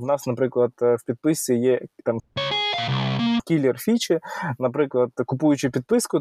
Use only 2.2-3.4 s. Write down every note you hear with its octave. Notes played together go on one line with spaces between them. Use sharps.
C#2 C#5
G#4
A#2 F5
C2
A#3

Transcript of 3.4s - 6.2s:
кілер фічі. Наприклад, купуючи підписку,